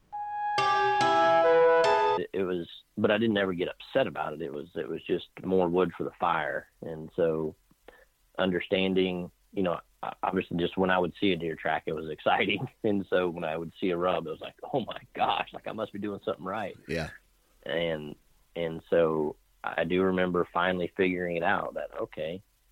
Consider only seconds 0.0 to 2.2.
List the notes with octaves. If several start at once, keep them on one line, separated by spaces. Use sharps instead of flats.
G#5
G4
E4
B4
G#4 A5